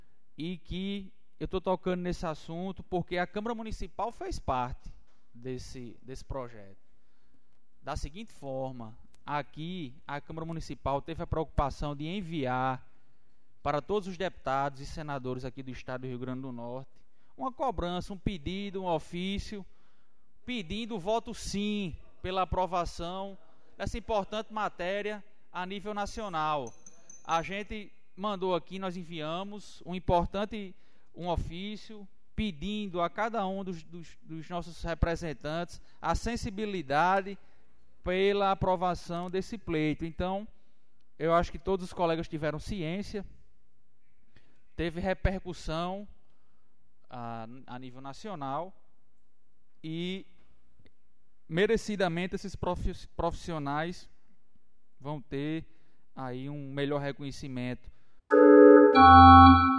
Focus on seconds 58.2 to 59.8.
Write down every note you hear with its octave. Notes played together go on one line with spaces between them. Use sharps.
D4 G#4 A4 B4 C#5
F2 C4 G5 C#6 E6 F#6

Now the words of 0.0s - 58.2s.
e que eu estou tocando nesse assunto porque a Câmara Municipal fez parte desse, desse projeto. Da seguinte forma, aqui a Câmara Municipal teve a preocupação de enviar para todos os deputados e senadores aqui do estado do Rio Grande do Norte uma cobrança, um pedido, um ofício pedindo voto sim pela aprovação dessa importante matéria a nível nacional. A gente mandou aqui, nós enviamos um importante um ofício pedindo a cada um dos, dos, dos nossos representantes a sensibilidade pela aprovação desse pleito. Então, eu acho que todos os colegas tiveram ciência, teve repercussão a, a nível nacional e merecidamente esses profissionais vão ter aí um melhor reconhecimento.